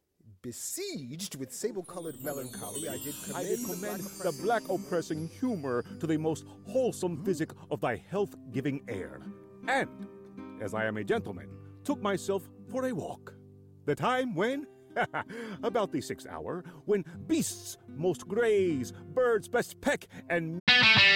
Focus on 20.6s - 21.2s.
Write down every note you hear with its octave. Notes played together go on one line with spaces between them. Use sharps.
B3
A3
G3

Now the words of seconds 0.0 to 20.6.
Besieged with sable colored melancholy, I did commend, I did commend the black oppressing humor to the most wholesome physic of thy health giving air. And, as I am a gentleman, took myself for a walk. The time when? About the sixth hour, when beasts most graze, birds best peck, and